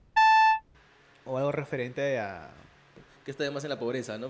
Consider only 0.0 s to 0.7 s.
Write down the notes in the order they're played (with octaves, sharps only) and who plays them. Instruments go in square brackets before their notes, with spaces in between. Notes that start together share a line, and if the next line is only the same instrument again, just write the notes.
[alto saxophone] A5